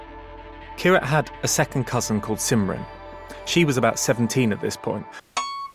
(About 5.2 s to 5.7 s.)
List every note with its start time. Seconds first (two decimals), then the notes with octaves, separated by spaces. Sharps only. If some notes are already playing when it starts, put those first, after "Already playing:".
5.37 C#6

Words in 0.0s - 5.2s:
Kirat had a second cousin called Simran. She was about 17 at this point,